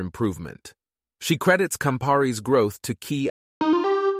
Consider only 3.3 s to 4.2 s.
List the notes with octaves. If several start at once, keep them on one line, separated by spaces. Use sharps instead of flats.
D#4
F4
G4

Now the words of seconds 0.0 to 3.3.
improvement. She credits Campari's growth to key